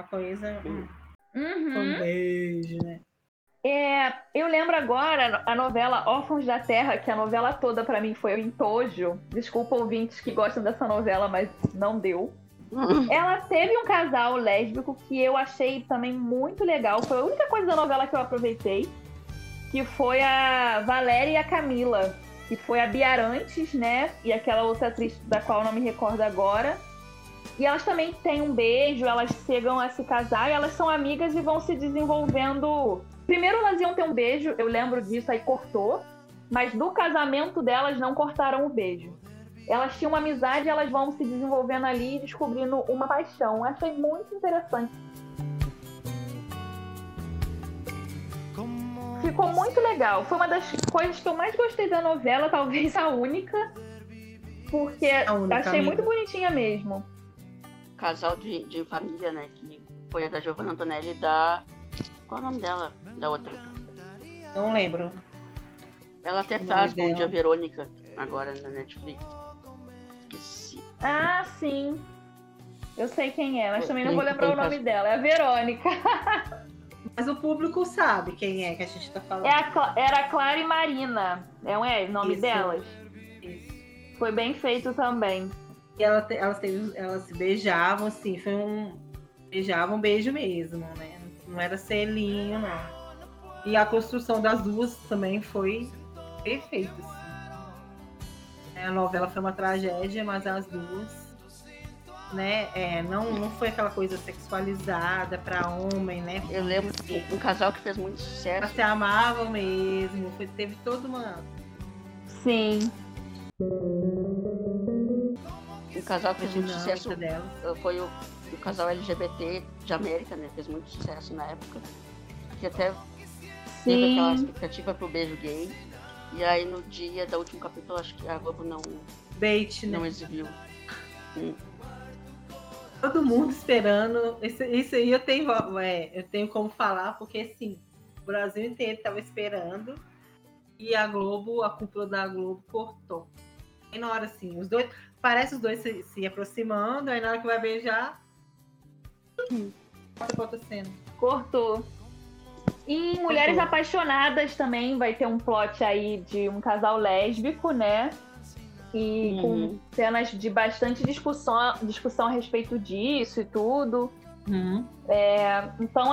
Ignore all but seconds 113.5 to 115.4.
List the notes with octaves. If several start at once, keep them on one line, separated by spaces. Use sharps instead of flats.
F#3
F#3
F3
F#3
F#3
G3
G#3
G3
A#3
B3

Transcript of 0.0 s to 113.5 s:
coisa. Hum, uhum. Um beijo, né? É, eu lembro agora a novela Órfãos da Terra, que a novela toda para mim foi o entojo. Desculpa ouvintes que gostam dessa novela, mas não deu. Ela teve um casal lésbico que eu achei também muito legal. Foi a única coisa da novela que eu aproveitei. Que foi a Valéria e a Camila que foi a Biarantes, né? E aquela outra atriz da qual eu não me recordo agora. E elas também têm um beijo, elas chegam a se casar e elas são amigas e vão se desenvolvendo. Primeiro elas iam ter um beijo, eu lembro disso, aí cortou. Mas do casamento delas não cortaram o beijo. Elas tinham uma amizade, elas vão se desenvolvendo ali e descobrindo uma paixão. Achei muito interessante. ficou muito legal. Foi uma das coisas que eu mais gostei da novela, talvez a única. Porque a única achei amiga. muito bonitinha mesmo. Casal de, de família, né? Que foi a da Giovanna Antonelli da. Qual é o nome dela? Da outra? Não lembro. Ela até faz com a Verônica agora na Netflix. Esqueci. Ah, sim. Eu sei quem é, mas também não vou lembrar o nome dela. É a Verônica. Mas o público sabe quem é que a gente está falando. É a, era a Clara e Marina, é o nome Isso. delas? Isso. Foi bem feito também. E ela, elas, teve, elas se beijavam, assim, foi um. Beijavam um beijo mesmo, né? Não era selinho, não. E a construção das duas também foi perfeita. Assim. A novela foi uma tragédia, mas as duas né? É, não, não foi aquela coisa sexualizada para homem, né? Eu lembro que um casal que fez muito sucesso. Mas se amavam mesmo, foi, teve toda uma. Sim.